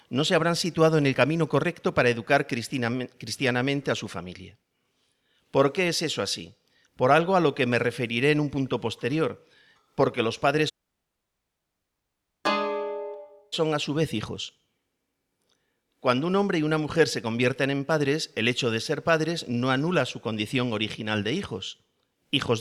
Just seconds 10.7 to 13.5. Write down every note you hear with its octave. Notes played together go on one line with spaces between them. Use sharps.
G#3 D4 G#4